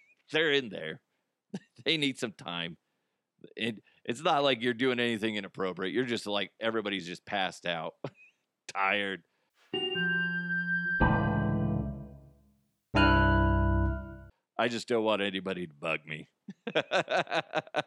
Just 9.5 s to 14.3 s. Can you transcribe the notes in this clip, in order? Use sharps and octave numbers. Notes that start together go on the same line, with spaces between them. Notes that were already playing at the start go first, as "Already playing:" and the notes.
F#4 G4 F7
F3 G6
C#2 A2 D3 E3 B4 D5
C2 G2 D4 E4 F6 F#6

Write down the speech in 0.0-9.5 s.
They're in there. they need some time. It, it's not like you're doing anything inappropriate. You're just like everybody's just passed out, tired.